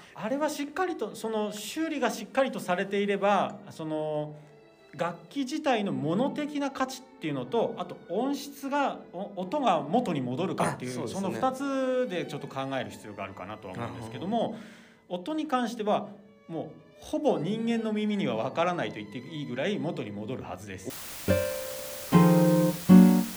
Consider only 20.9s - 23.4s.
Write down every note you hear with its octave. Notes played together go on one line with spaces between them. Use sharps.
A#4 C5 D5
D#3 F3 D#4 G#4 A4 C5
F#3 A#3 D4 F#4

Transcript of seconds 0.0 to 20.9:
あれはしっかりとその修理がしっかりとされていればその楽器自体の物的な価値っていうのとあと音質がお音が元に戻るかっていうね。その2 つでちょっと考える必要があるかなとは思うんですけども音に関してはもうほぼ人間の耳にはわからないと言っていいぐらい元に戻るはずです。